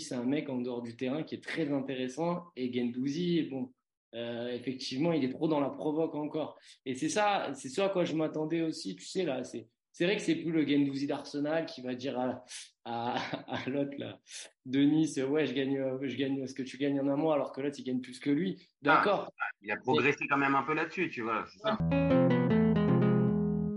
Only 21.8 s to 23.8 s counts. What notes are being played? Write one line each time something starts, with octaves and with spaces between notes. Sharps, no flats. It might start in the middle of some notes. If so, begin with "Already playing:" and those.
Already playing: E2
C#4
C3 F3 C4
B3
E2 A3
G#3
C3 F3
G#3
E2